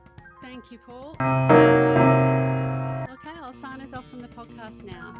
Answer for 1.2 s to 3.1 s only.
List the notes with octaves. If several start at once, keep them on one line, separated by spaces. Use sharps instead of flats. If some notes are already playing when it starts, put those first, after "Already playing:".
Already playing: C3
F#3 A#3 D#4
C3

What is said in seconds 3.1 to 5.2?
Okay i'll sign us off from the podcast now.